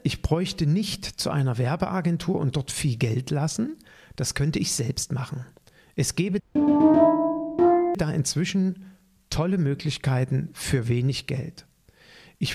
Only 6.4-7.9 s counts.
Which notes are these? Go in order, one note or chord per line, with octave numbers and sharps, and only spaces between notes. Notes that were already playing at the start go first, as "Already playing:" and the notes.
D4
D4
D#4
E4
F4